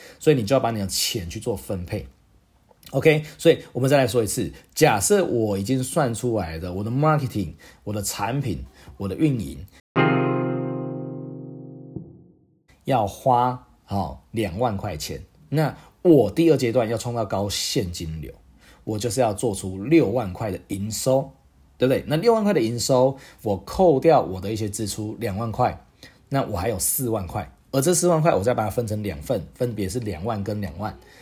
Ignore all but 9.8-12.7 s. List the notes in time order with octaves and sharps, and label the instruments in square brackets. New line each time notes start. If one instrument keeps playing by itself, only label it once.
[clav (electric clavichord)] C3 D#3 F3 C4 F4 G#4